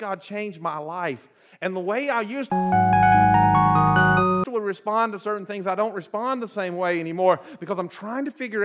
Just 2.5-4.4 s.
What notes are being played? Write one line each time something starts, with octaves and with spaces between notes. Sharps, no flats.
F#3 G#5
G#2 F#5
G#1 G#5
F#5
G#2 G#5
D#3 A#5
G#1 C#6
D#3 D#6
F#3 F#6
F#3 D#6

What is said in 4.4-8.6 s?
to respond to certain things, I don't respond the same way anymore because I'm trying to figure